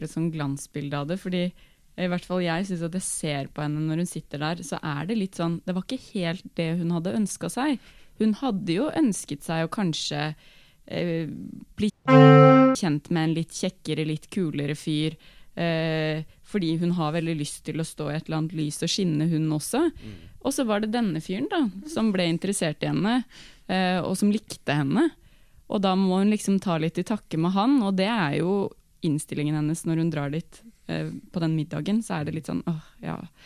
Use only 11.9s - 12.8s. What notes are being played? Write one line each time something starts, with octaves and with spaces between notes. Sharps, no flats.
D3 C4